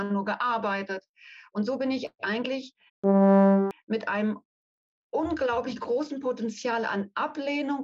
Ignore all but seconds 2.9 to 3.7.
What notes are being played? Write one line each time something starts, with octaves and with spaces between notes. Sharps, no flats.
G3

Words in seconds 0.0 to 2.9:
nur gearbeitet. Und so bin ich eigentlich